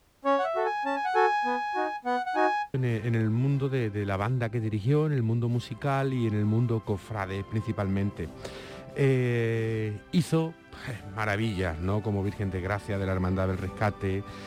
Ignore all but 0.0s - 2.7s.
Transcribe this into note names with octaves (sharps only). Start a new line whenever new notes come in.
C#4 C#5
F#5
E5
F#4 A4
G#5
C#4 A5
G#5
F#5
F#4 A4 G#5
B3
D#4 F#4
B3 F#5
F#5
D#4 F#4 G#5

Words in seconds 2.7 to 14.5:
en el, mundo de, la banda que dirigió, en el mundo musical y en el mundo cofrade principalmente. Eh, hizo eh, maravillas, ¿no? Como Virgen de Gracia de la Hermandad del Rescate,